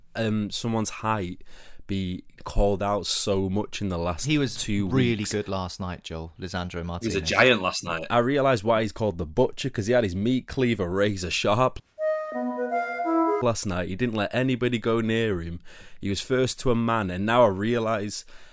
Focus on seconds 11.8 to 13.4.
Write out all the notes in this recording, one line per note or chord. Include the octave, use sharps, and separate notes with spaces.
D#5
B3
B4
F5
E4
G#4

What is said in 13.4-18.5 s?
last night. He didn't let anybody go near him. He was first to a man, and now I realise